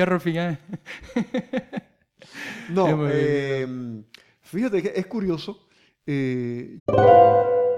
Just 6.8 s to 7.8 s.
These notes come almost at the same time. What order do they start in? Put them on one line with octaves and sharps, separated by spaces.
D5 C5 F#5 B4 F5